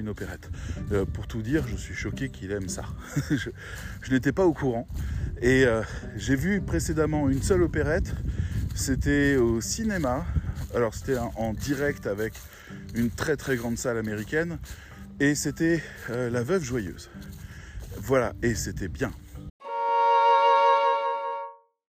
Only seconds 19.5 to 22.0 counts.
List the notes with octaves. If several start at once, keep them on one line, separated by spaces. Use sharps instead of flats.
A#4 C#5